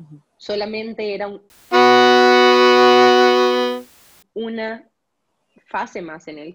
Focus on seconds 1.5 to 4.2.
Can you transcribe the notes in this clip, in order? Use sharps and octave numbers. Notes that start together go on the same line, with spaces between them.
B3 F#4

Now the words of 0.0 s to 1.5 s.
Solamente era